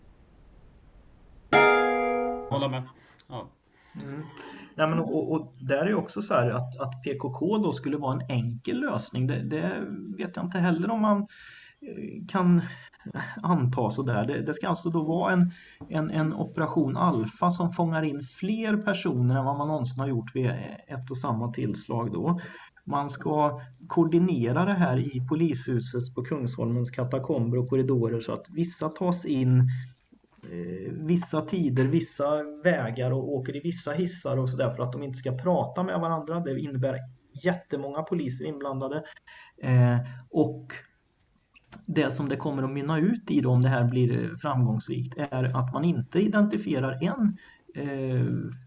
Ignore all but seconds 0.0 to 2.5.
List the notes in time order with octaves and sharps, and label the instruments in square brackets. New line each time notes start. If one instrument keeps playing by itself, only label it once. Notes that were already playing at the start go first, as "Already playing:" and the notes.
[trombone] B3 [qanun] G#4 [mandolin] A#4 F5 [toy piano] D#5 F#5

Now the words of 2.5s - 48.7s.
Hålla med. Ja. Mm. Nej, men, och, och, där är också så här att, att PKK då skulle vara en enkel lösning. Det, det vet jag inte heller om man eh, kan anta sådär. Det, det ska alltså då vara en, en, en operation alfa som fångar in fler personer än vad man någonsin har gjort vid ett och samma tillslag då. Man ska koordinera det här i polishuset på Kungsholmens katakomber och korridorer så att vissa tas in eh, vissa tider, vissa vägar och åker i vissa hissar och sådär för att de inte ska prata med varandra. Det innebär jättemånga poliser inblandade. Eh, och det som det kommer att mynna ut i då, om det här blir framgångsrikt är att man inte identifierar en eh,